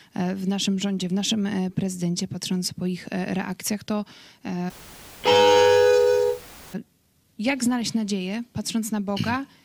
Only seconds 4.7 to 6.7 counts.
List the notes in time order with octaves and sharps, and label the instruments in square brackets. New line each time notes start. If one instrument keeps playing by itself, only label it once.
[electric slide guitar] G#4 G#5 A#5 [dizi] B4